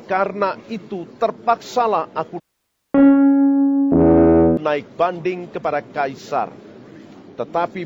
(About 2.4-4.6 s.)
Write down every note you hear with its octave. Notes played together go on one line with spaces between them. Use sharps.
C#4
E2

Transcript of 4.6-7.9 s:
naik banding kepada kaisar. Tetapi